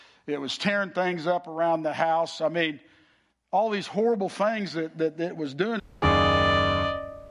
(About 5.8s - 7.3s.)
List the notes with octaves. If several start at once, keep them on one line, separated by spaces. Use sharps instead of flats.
F#1 D#2 G#4 D5 D#5